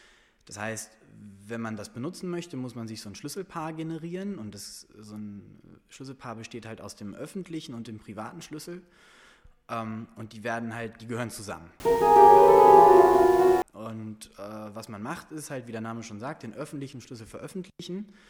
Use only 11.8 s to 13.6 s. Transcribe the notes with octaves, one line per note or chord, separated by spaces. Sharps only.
A#4
G#4
G4
C#5
B4
A4
G#4
G4
F4
F#4
F4
F#4
F4
F#4